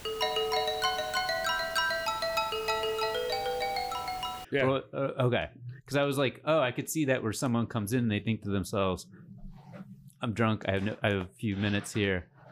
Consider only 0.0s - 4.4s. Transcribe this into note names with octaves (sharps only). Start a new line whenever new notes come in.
A4
D#5 F#5 B5
A4
D#5 F#5 B5
D#5
F#5 C6 F#6
D#5
F#5 C6 F#6
E5
B5 E6 G6
E5
B5 E6 G6
E5
A5 E6
E5
A5 E6
A4
E5 A5 E6
A4
E5 A5 E6
B4
D#5 G5
B4
D#5 G5
F#5
B5 E6
F#5
B5 E6